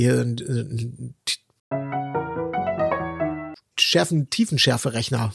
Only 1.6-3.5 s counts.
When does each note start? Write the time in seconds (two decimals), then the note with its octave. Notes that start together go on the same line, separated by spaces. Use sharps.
1.71 C#3 E5
1.92 C#3 F#5
2.14 E2 A#4
2.36 E3 B4
2.53 F#1 F#5
2.67 E5
2.78 E2 D#5
2.91 C#5
2.99 E2
3.20 D#3 E5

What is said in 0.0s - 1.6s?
hier äh,